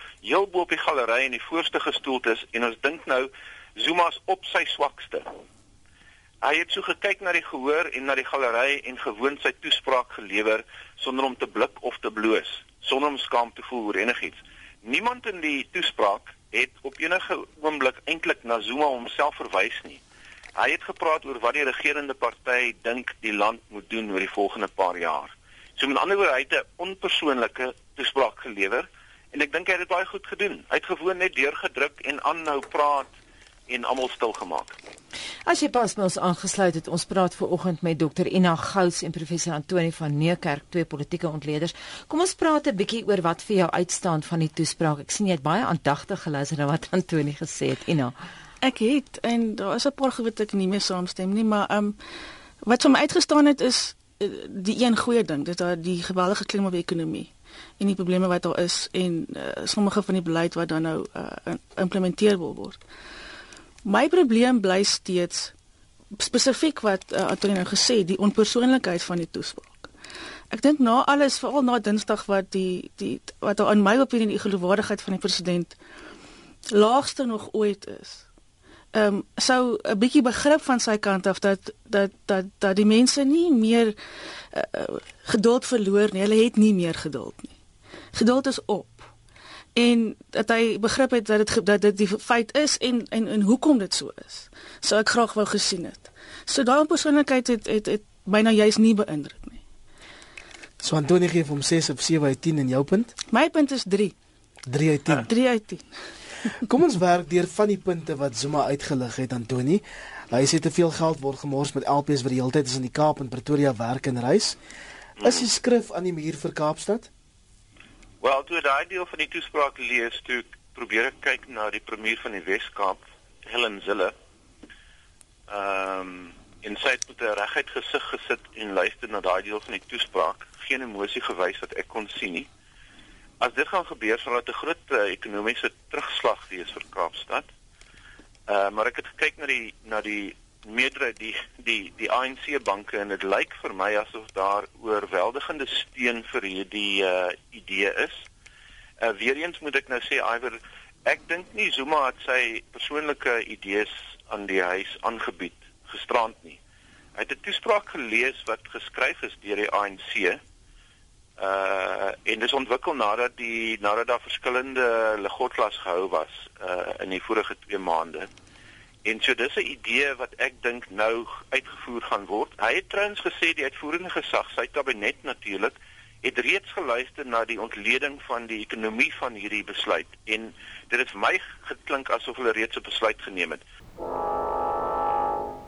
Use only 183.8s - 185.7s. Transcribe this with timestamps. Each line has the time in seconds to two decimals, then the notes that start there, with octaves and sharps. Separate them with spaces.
183.98 G#1 F2 E3 G#4 A4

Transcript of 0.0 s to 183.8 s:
heel bo op die galery in die voorste gestoeltes en ons dink nou Zuma's op sy swakste. Hy het so gekyk na die gehoor en na die galery en gewoon sy toespraak gelewer sonder om te blik of te bloos, sonder om skaam te voel oor enigiets. Niemand in die toespraak het op enige oomblik eintlik na Zuma homself verwys nie. Hy het gepraat oor wat die regerende party dink die land moet doen oor die volgende paar jaar. So met ander woorde, hy het 'n onpersoonlike toespraak gelewer en ek dink hy het dit baie goed gedoen. Hy het gewoon net deurgedruk en aanhou praat en almal stil gemaak. As jy pas met ons aangesluit het, ons praat ver oggend met Dr. Ina Gous en professor Antoni van Neekerk, twee politieke ontleeders. Kom ons praat 'n bietjie oor wat vir jou uitstaan van die toespraak. Ek sien jy het baie aandagtig geluister na wat Antoni gesê het, Ina. Ek het en daar is 'n paar goed wat ek nie mee saamstem nie, maar ehm um, wat vir my uitgestaan het is uh, die een goeie ding, dit daar die geweldige klim op die ekonomie en die probleme wat daar is en uh, sommige van die beleid wat dan nou uh, implementeer wil word. My probleem bly steeds spesifiek wat uh, Antonie nou gesê, die onpersoonlikheid van die toespraak. Ek dink na alles, veral na Dinsdag wat die die wat in my opinie die geloofwaardigheid van die president laagste nog ooit is. Ehm um, sou 'n bietjie begrip van sy kant af dat dat dat dat die mense nie meer uh, geduld verloor nie. Hulle het nie meer geduld nie. Geduld is op en dat hy begrip het dat dit dat dit die feit is en en en hoekom dit so is. Sou ek graag wou gesien het. So daai persoonlikheid het het het byna juis nie beïndruk nie. So Antonie gee hom 6 of 7 uit 10 in jou punt? My punt is 3. 3 uit 10. 3 uit 10. Kom ons werk deur van die punte wat Zuma uitgelig het Antonie. Hy sê te veel geld word gemors met LPs wat die hele tyd is in die Kaap en Pretoria werk en reis. Is die skrif aan die muur vir Kaapstad? Wel, toe daai deel van die toespraak lees, toe probeer ek kyk na die premier van die Wes-Kaap, Helen Zille. Ehm um, en sy het met 'n reguit gesig gesit en luister na daai deel van die toespraak, geen emosie gewys wat ek kon sien nie. As dit gaan gebeur, sal dit 'n groot uh, ekonomiese terugslag wees vir Kaapstad. Uh, maar ek het gekyk na die na die meerderheid die die die ANC banke en dit lyk vir my asof daar oorweldigende steun vir hierdie uh idee is. Uh weer eens moet ek nou sê iwer ek dink nie Zuma het sy persoonlike idees aan die huis aangebied gisterand nie. Hy het 'n toespraak gelees wat geskryf is deur die ANC. Uh en dis ontwikkel nadat die nadat daar verskillende ligotglas gehou was uh in die vorige 2 maande. En so dis 'n idee wat ek dink nou uitgevoer gaan word. Hy het trouens gesê die uitvoerende gesag, sy kabinet natuurlik, het reeds geluister na die ontleding van die ekonomie van hierdie besluit en dit het vir my geklink asof hulle reeds 'n besluit geneem het.